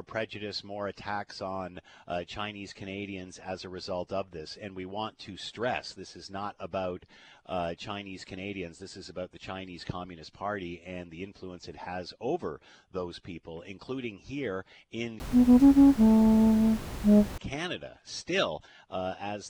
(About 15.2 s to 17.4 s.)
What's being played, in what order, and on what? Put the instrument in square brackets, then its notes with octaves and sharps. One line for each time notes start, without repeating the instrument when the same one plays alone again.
[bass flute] B3
B3
C#4
C#4
A3
G#3